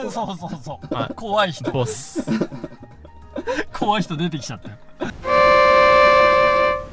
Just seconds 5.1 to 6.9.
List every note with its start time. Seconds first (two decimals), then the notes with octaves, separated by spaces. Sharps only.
5.28 C5 D5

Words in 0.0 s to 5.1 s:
そうそうそうあ。怖い人、ボス怖い人出てきちゃったよ。